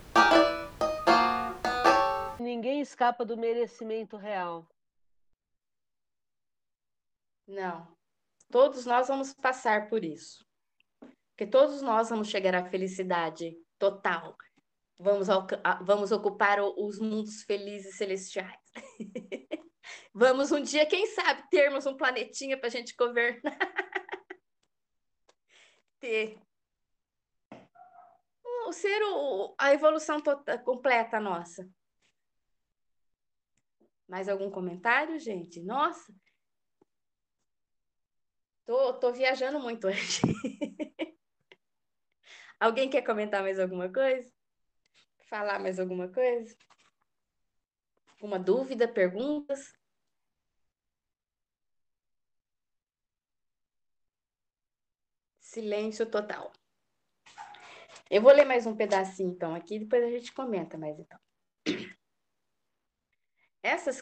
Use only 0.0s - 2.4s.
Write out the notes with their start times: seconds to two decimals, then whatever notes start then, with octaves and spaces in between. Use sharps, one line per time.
0.16 G4 G#4 A#4 G5
0.31 E4 B4 D5
0.81 D#5
1.07 F3 A#3 F4 F#4
1.65 B3
1.84 G4 A4 B4 C#5